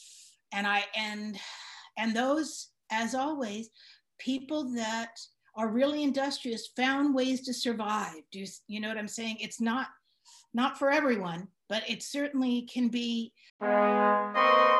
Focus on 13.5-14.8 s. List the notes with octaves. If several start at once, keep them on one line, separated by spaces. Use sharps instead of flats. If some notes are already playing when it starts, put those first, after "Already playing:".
G#3 B3
A#3 C4 B4 D#5 C6 C#6